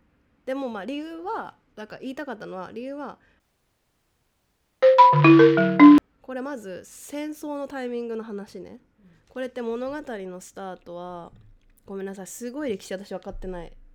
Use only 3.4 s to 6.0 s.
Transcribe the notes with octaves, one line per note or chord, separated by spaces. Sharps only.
C5
B5
D3
E4
A#4
F#3
D4